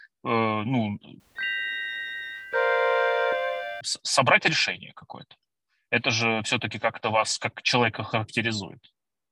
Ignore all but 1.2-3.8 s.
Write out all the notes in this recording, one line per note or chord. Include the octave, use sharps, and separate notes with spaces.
G6 A#6 B6 F7
A#4 C5 D5 F5 G6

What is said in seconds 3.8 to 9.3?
собрать решение какое-то. Это же все-таки как-то вас как человека характеризует.